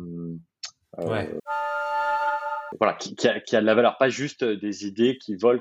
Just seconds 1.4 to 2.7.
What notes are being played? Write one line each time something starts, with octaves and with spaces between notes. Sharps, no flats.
D5 A5 D#6 F6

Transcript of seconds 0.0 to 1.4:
ouais.